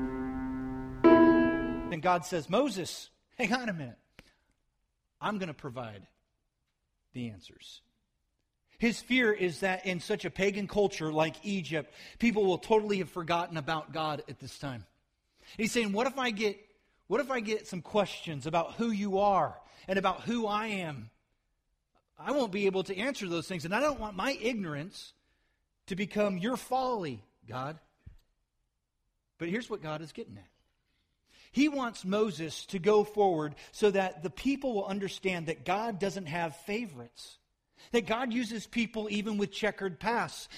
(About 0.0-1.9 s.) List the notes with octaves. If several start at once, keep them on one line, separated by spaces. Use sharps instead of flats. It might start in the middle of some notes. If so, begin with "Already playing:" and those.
Already playing: C3
E4